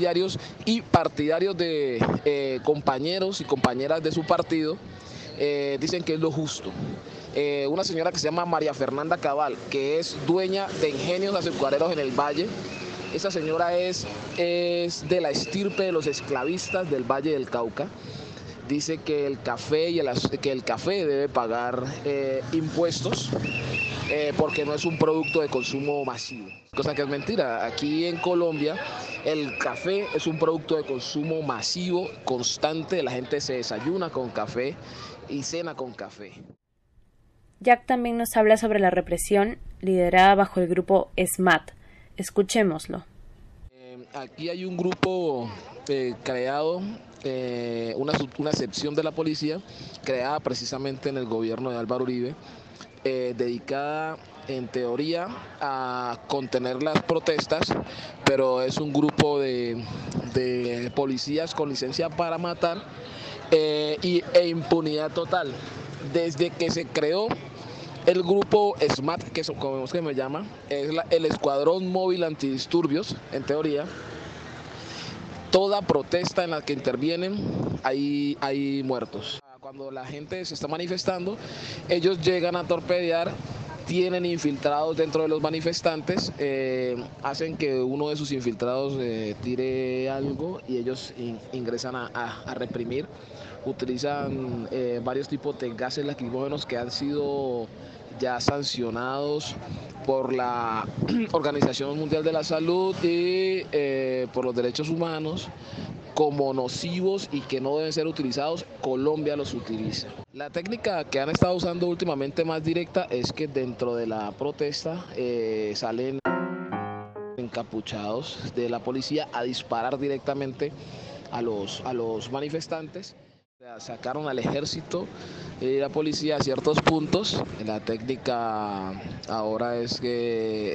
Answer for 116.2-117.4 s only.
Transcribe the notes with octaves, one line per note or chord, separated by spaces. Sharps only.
F3 F#3 C4 E5 A#5 F6
G#2 G5
G#3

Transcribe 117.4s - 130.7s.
encapuchados de la policía a disparar directamente a los, a los manifestantes. Sacaron al ejército la policía a ciertos puntos. La técnica ahora es que